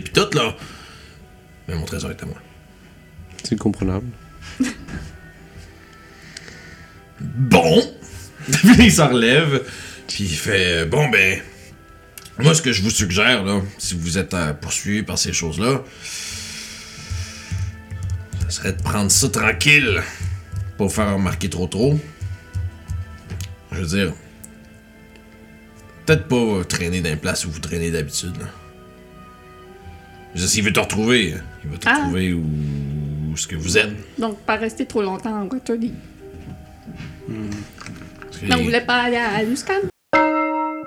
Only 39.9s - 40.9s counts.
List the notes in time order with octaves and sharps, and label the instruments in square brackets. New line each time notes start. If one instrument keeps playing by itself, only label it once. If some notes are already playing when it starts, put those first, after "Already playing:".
[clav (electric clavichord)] D#4 [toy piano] C#5 [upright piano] A#5 E6 C7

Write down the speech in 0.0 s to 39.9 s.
Puis tout, là. Mais mon trésor est à moi. C'est comprenable. Bon! Il s'en relève, puis il fait Bon, ben, moi, ce que je vous suggère, là, si vous êtes euh, poursuivi par ces choses-là, ça serait de prendre ça tranquille, pas vous faire remarquer trop trop. Je veux dire, peut-être pas traîner dans les places où vous traînez d'habitude, s'il veut te retrouver, il va te Ah. retrouver où, où ce que vous êtes. Donc, pas rester trop longtemps en Waterdeep. Parce que Mais on les- voulait pas aller à Luscan.